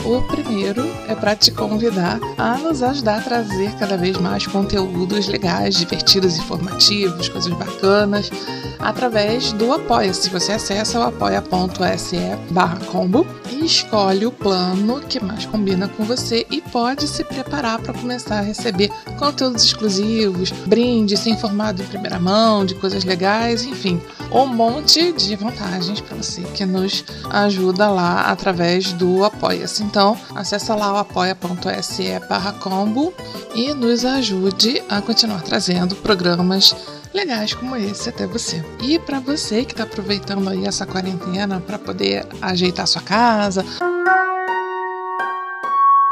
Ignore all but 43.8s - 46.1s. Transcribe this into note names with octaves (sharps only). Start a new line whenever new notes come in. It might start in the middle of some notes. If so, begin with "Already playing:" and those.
F4
F#4
A#5
G5
C#6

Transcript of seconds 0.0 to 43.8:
O primeiro é para te convidar a nos ajudar a trazer cada vez mais conteúdos legais, divertidos, informativos, coisas bacanas, através do Apoia-se. Você acessa o apoia.se barra combo escolhe o plano que mais combina com você e pode se preparar para começar a receber conteúdos exclusivos, brindes, ser informado em primeira mão de coisas legais, enfim, um monte de vantagens para você que nos ajuda lá através do Apoia-se. Então, acessa lá o apoia.se combo e nos ajude a continuar trazendo programas legais como esse até você. E para você que está aproveitando aí essa quarentena para poder ajeitar sua casa,